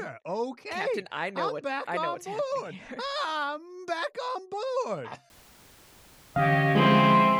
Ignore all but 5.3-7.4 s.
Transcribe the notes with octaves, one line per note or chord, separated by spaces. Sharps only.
D3 E3 C#4 G4 C#5 D#5 F5
F3 G#3 C4 E4 C5 G#5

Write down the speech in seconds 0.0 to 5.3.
better. Okay, Captain, I know I'm what back I know on what's board. happening. I'm back on board.